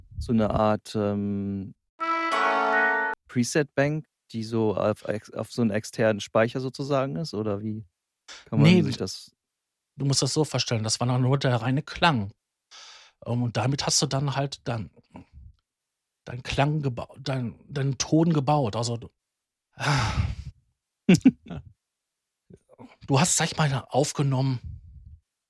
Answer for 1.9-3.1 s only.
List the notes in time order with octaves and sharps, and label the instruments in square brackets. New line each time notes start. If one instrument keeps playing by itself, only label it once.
[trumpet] E4 [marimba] E6
[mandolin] A3 F#5 C#6 [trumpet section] A#3 A4 [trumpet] C#4
[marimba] F#6 A#6